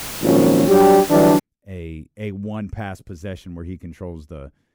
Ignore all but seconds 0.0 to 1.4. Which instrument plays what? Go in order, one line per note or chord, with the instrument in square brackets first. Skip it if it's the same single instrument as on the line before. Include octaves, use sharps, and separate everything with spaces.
[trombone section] G#1 D#2 A#2 F3 F#3 C#4
F#3 G3 D4 G4
D3 E3 F#3 G3 D4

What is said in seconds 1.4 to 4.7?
a a one pass possession where he controls the